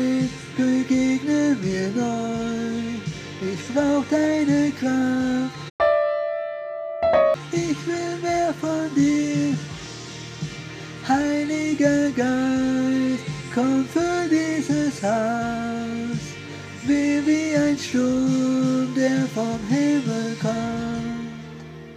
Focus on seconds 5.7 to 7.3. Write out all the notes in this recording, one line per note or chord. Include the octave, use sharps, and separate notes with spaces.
D5 E5
E5
C#5 D#5